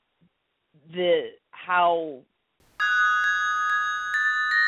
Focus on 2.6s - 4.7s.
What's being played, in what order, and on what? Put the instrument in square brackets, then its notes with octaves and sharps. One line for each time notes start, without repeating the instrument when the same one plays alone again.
[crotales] D#6 F#6 G#6
G#6
G#6
A6
A#6